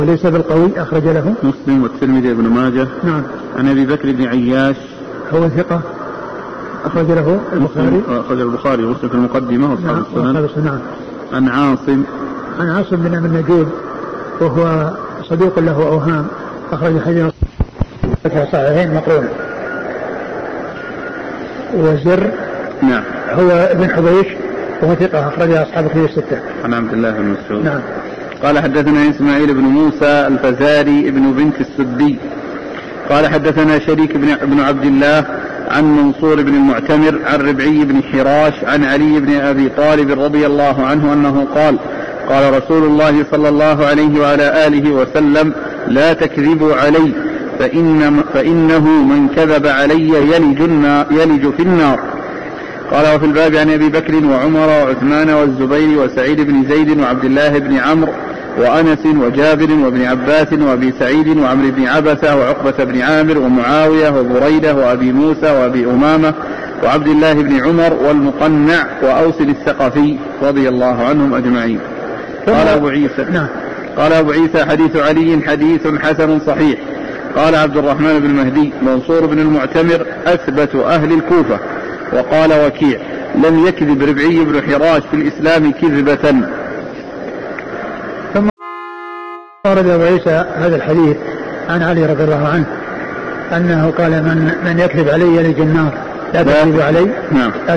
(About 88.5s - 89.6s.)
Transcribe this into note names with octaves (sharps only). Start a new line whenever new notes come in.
F4 G#4